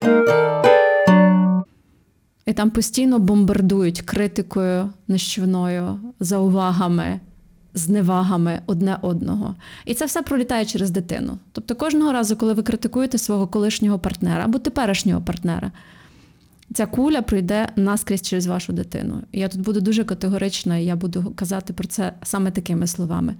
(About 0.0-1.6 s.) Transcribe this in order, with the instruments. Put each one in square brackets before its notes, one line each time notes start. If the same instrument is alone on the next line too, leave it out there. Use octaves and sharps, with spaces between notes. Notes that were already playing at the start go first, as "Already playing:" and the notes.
[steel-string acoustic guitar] G#3 A#3 D#4 [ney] A#4
[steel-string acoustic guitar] D#3 A4 D5
[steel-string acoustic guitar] G#4 G5 [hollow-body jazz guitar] A4 B4 [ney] D5
[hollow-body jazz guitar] F#3 [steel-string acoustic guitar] D4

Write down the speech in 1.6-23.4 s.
І там постійно бомбардують критикою нищівною, заувагами, зневагами одне одного. І це все пролітає через дитину. Тобто кожного разу, коли ви критикуєте свого колишнього партнера або теперішнього партнера, ця куля пройде наскрізь через вашу дитину. Я тут буду дуже категорична, і я буду казати про це саме такими словами.